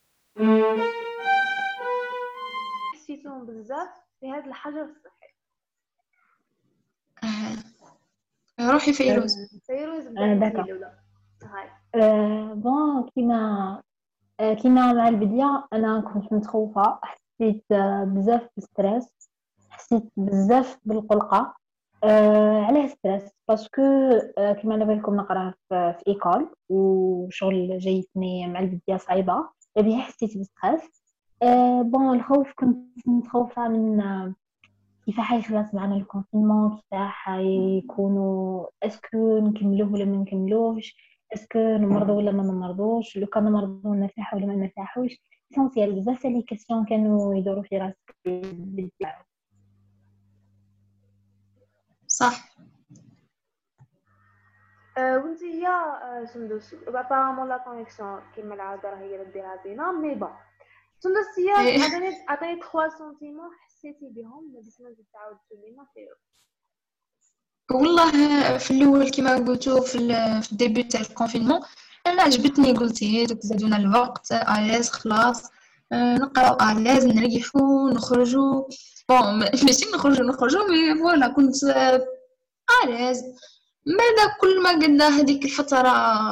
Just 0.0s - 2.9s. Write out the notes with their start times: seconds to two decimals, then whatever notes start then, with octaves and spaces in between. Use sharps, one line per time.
0.39 A3
0.78 A#4
1.21 G5
1.80 B4
2.36 C6